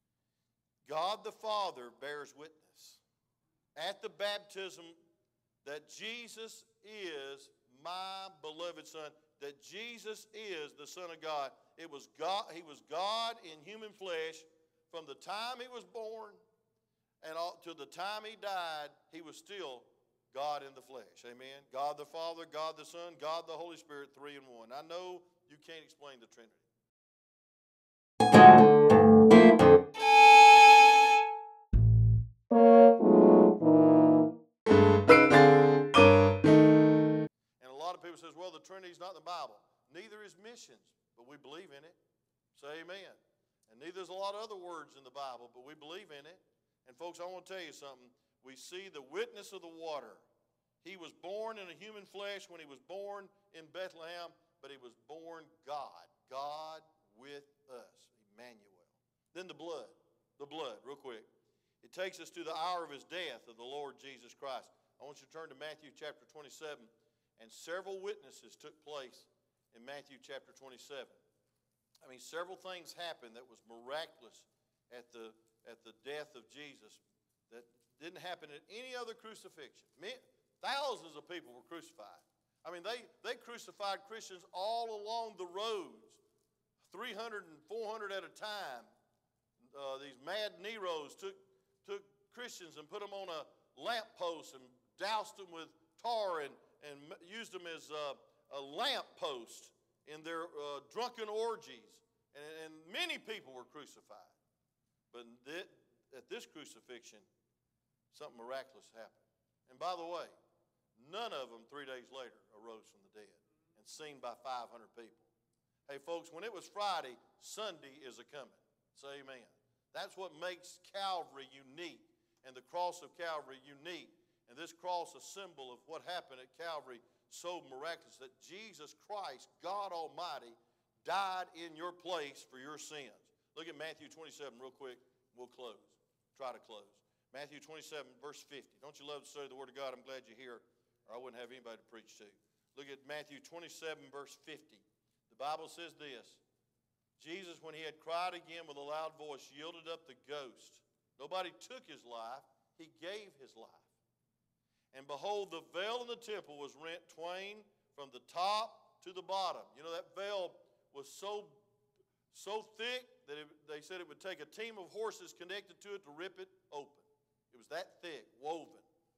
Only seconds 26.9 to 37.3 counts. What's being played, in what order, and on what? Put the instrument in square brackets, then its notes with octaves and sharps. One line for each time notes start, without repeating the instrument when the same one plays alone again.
[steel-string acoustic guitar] G#5
G#2 D3 F3 G#3 F#4
D3
D2 G2
F3 A#3 E4
F2 D3
[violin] A4 G#5
[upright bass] A1
[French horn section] A#3 C#5
F#3 G#3 A3 B3 D#4 F4
A#2 E3 A#3 D#4
[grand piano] G2 G#3 A3
C#3 D#4 B4 E6 C7 D7
D3 C4 D4 G#4 F5 A6
G2 A#4 C#5 D6 D#7 G7
D#3 A3 D#4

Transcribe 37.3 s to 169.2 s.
And a lot of people says, well, the Trinity is not in the Bible. Neither is missions, but we believe in it. Say amen. And neither is a lot of other words in the Bible, but we believe in it. And folks, I want to tell you something. We see the witness of the water. He was born in a human flesh when he was born in Bethlehem, but he was born God. God with us, Emmanuel. Then the blood. The blood, real quick. It takes us to the hour of his death of the Lord Jesus Christ. I want you to turn to Matthew chapter 27. And several witnesses took place in Matthew chapter 27. I mean, several things happened that was miraculous at the, at the death of Jesus that didn't happen at any other crucifixion. Thousands of people were crucified. I mean, they, they crucified Christians all along the roads, 300 and 400 at a time. Uh, these mad Neros took, took Christians and put them on a lamppost and doused them with tar and, and used them as a, a lamppost in their uh, drunken orgies. And, and, many people were crucified. But at this crucifixion, something miraculous happened. And by the way, none of them three days later arose from the dead and seen by 500 people. Hey, folks, when it was Friday, Sunday is a coming. Say amen. That's what makes Calvary unique and the cross of Calvary unique. And this cross, a symbol of what happened at Calvary, so miraculous that Jesus Christ, God Almighty, died in your place for your sins. Look at Matthew 27 real quick. We'll close. Try to close. Matthew 27, verse 50. Don't you love to study the Word of God? I'm glad you're here, or I wouldn't have anybody to preach to. Look at Matthew 27, verse 50. The Bible says this Jesus, when he had cried again with a loud voice, yielded up the ghost. Nobody took his life, he gave his life. And behold, the veil in the temple was rent twain from the top to the bottom. You know, that veil was so, so thick that it, they said it would take a team of horses connected to it to rip it open. Was that thick, woven.